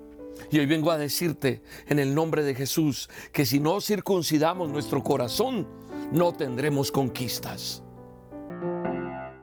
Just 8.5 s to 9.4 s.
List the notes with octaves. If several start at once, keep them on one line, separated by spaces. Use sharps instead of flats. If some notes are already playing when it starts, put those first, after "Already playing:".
Already playing: A#1
F3
C2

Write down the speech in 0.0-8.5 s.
Y hoy vengo a decirte en el nombre de Jesús que si no circuncidamos nuestro corazón, no tendremos conquistas.